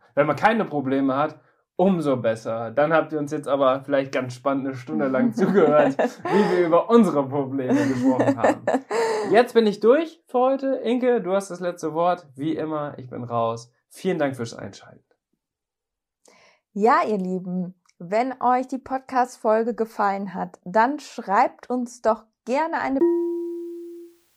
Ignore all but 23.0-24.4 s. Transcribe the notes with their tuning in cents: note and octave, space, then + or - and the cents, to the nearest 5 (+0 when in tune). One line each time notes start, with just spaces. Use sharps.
F4 -35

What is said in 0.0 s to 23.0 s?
Wenn man keine Probleme hat, umso besser. Dann habt ihr uns jetzt aber vielleicht ganz spannend eine Stunde lang zugehört, wie wir über unsere Probleme gesprochen haben. Jetzt bin ich durch für heute. Inke, du hast das letzte Wort. Wie immer, ich bin raus. Vielen Dank fürs Einschalten. Ja, ihr Lieben, wenn euch die Podcast-Folge gefallen hat, dann schreibt uns doch gerne eine